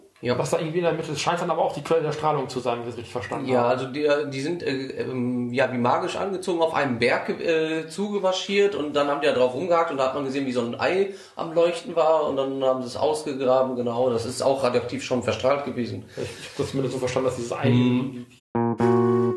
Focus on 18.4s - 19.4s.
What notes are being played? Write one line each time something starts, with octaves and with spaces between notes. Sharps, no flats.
A#2
A#2 F#4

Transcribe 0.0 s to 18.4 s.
Ja. was da irgendwie in der Mitte ist. Scheint dann aber auch die Quelle der Strahlung zu sein, wenn wir es richtig verstanden Ja, haben. also die, die sind äh, ähm, ja wie magisch angezogen auf einem Berg äh, zugemarschiert und dann haben die da drauf rumgehakt und da hat man gesehen, wie so ein Ei am Leuchten war und dann haben sie es ausgegraben, genau. Das ist auch radioaktiv schon verstrahlt gewesen. Ich, ich habe das zumindest so verstanden, dass dieses Ei die,